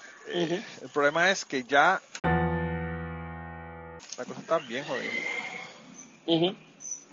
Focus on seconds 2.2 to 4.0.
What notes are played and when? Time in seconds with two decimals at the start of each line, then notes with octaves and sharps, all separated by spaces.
2.24 E2 F3 F#5 A6